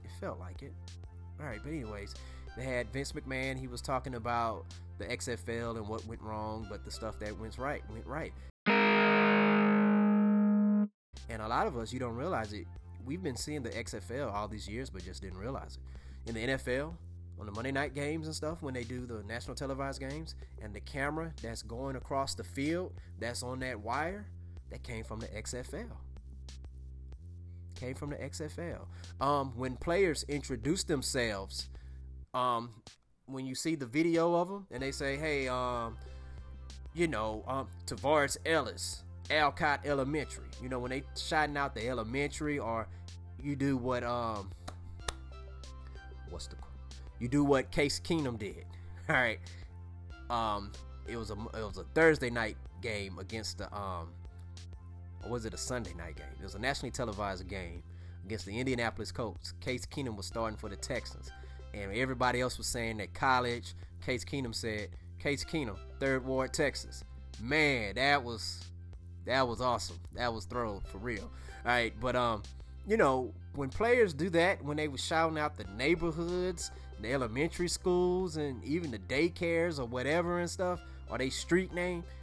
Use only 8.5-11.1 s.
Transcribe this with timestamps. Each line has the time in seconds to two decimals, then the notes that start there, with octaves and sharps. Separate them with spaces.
8.67 G#3 A#4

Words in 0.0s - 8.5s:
It felt like it. All right, but anyways, they had Vince McMahon. He was talking about the XFL and what went wrong, but the stuff that went right went right.